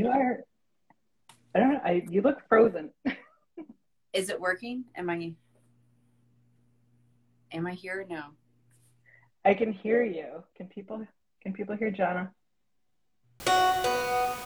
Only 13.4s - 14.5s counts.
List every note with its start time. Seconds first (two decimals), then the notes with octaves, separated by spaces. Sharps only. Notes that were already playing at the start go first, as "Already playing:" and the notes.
13.47 F#4
13.84 B3